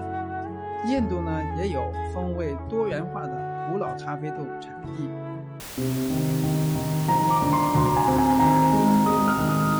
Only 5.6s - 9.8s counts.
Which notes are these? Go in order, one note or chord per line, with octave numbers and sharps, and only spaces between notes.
C3
D#3
D#3
D#3
F3 A#5
D6
D3
C6
D2 A#5
G#5
C4
G#5
D#3 A#5
G#3
G#3 D#6
F6
D#3
D#6